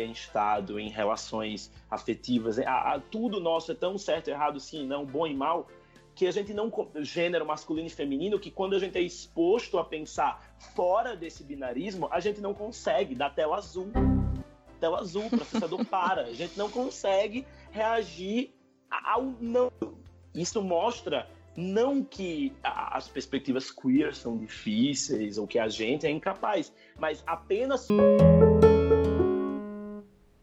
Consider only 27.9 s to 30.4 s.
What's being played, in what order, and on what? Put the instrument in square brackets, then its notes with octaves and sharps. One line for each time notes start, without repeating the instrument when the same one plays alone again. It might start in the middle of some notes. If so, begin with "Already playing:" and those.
Already playing: [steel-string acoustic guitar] G#3
[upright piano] C#5
[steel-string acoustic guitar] E2 [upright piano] C#5
[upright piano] A4
[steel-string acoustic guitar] C#4 [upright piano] A4
[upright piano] A4
[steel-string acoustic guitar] G#3
[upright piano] F#4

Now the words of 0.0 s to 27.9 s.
em Estado, em relações afetivas. A, a, tudo nosso é tão certo, errado, sim, não, bom e mal, que a gente não. gênero masculino e feminino, que quando a gente é exposto a pensar fora desse binarismo, a gente não consegue dar tela azul. Tela azul, o processador para. A gente não consegue reagir ao não isso mostra não que as perspectivas queer são difíceis ou que a gente é incapaz, mas apenas